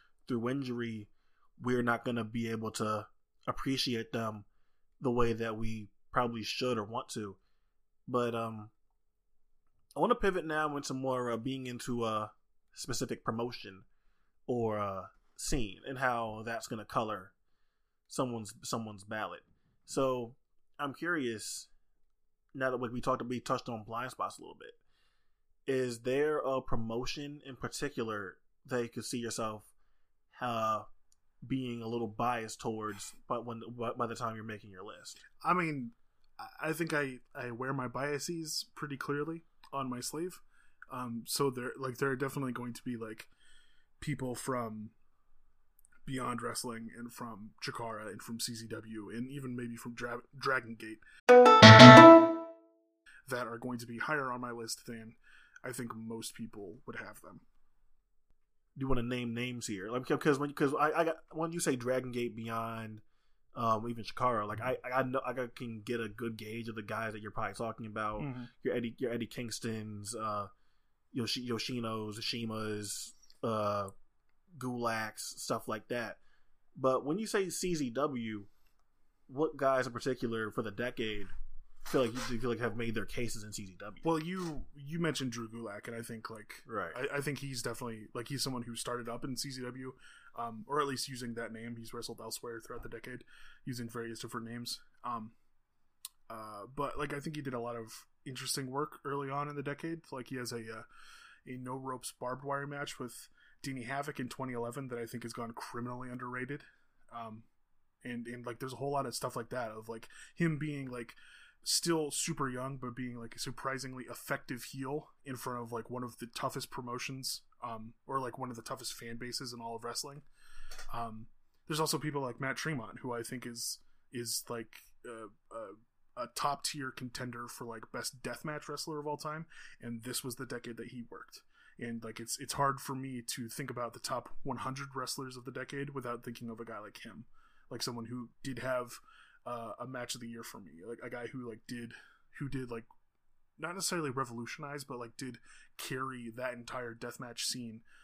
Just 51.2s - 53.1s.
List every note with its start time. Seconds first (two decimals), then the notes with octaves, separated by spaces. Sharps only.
51.29 B3
51.46 A4
51.63 A2 A3
51.79 B2 A3
51.97 E4